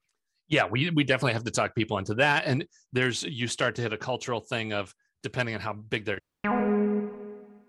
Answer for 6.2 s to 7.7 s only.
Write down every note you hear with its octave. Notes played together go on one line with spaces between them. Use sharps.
G#3
B3
G#3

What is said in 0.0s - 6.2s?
Yeah, we we definitely have to talk people into that. And there's you start to hit a cultural thing of depending on how big their